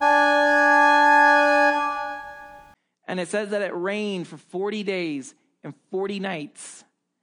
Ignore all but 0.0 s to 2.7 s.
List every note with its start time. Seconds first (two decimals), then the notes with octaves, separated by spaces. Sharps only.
0.01 D4 G#5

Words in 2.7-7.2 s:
and it says that it rained for 40 days and 40 nights.